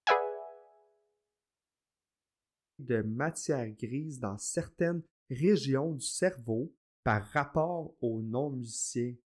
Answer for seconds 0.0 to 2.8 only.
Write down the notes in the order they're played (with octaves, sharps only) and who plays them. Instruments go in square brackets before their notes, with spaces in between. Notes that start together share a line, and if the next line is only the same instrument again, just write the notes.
[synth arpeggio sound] G#4 B4 D5 E5 F#5 G#5